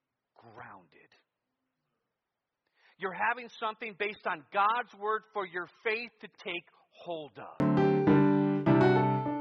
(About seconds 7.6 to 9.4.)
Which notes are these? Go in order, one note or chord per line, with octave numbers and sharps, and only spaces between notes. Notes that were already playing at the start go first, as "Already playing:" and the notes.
Already playing: D3 F#3 A3 C4
G4
D3 G3 D4
C3 G3 D4 E4
F#4
A4
D4